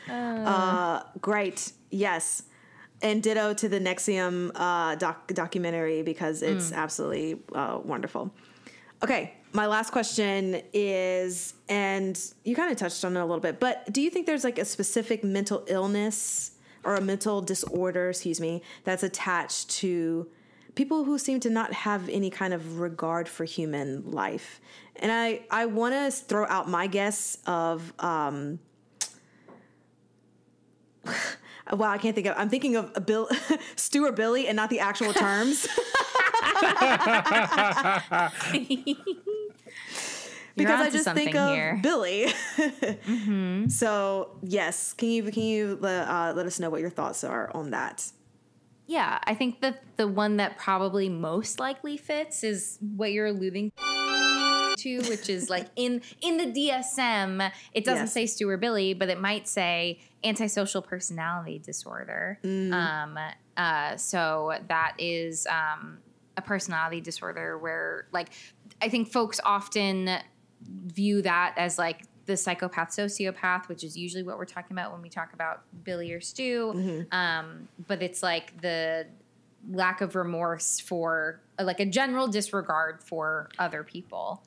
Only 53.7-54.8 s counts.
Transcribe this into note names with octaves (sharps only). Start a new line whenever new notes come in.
C#4 G4 D6 F#6
E6 G6
D6 F#6